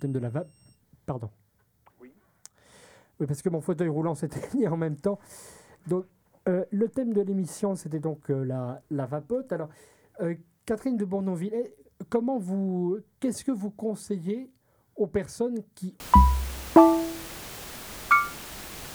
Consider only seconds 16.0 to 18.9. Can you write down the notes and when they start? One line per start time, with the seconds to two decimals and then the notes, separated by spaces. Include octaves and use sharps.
16.14 C2 B5
16.76 E4 E5 A5 D6
18.11 D6 F6 C#7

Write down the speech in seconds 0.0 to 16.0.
thème de la vape. Pardon. Oui, parce que mon fauteuil roulant s'est mis en même temps. Donc, le thème de l'émission, c'était donc la, la vapote. Alors, Catherine de Bournonville, eh, comment vous, qu'est-ce que vous conseillez aux personnes qui